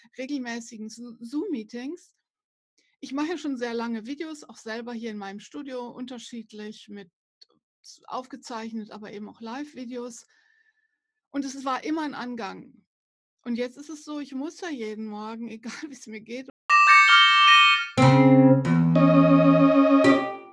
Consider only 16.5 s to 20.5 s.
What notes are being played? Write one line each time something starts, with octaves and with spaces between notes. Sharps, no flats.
D6 A#6 E7
D6 G6 A6 A#6 C#7
D6 F6 G7
A#6 D#7
C#3 C4
E2
C#4 D#5
G4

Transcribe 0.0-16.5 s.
regelmäßigen Zoom-Meetings, ich mache schon sehr lange Videos, auch selber hier in meinem Studio unterschiedlich mit aufgezeichnet, aber eben auch Live-Videos. Und es war immer ein Angang. Und jetzt ist es so, ich muss ja jeden Morgen, egal wie es mir geht